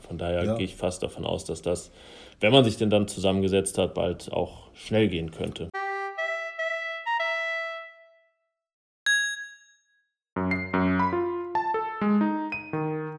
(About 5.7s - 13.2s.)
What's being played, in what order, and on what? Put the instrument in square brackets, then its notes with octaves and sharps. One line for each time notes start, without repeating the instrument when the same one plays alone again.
[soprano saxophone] G4
E5
E5
A#5
E5
[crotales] G#6
[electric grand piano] F#2
C7
F#2
B5
F4
A5
A4
G#3
D#4
D#7
D#3